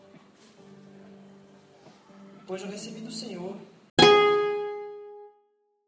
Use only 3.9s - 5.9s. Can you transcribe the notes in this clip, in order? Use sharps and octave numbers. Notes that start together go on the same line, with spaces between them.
G#4 G#5